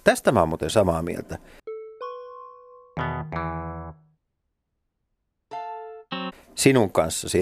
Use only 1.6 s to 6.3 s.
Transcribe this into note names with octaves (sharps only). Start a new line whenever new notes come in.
A4
B4 C6 C#6
E2 B2 D#3 B3
E2 E3
A4 F5
F#3 C4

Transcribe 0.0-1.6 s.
Tästä mä oon muuten samaa mieltä